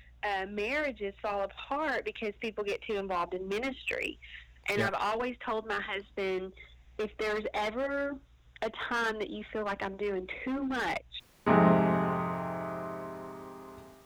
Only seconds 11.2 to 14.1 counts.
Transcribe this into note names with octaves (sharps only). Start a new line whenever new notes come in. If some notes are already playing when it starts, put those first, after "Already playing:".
F2 G#2 C3 G#3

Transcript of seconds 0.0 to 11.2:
uh, marriages fall apart because people get too involved in ministry. And. I've always told my husband, if there's ever a time that you feel like I'm doing too much